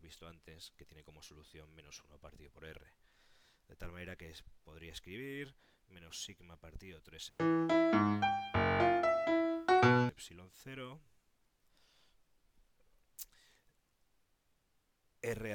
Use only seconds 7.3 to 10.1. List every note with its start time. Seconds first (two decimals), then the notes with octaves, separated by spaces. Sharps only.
7.40 E3
7.69 E4
7.93 G#2
8.22 G5
8.54 F#1
8.80 F4
9.03 E5
9.27 E4
9.68 F#4
9.82 B2